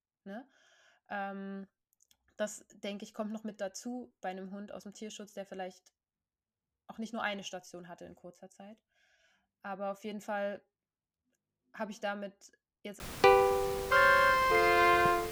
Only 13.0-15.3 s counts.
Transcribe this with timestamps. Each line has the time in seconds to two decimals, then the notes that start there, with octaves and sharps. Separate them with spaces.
13.24 G4 B4
13.92 C5 C#5 F6 G6 A6
14.51 F4 A4 C7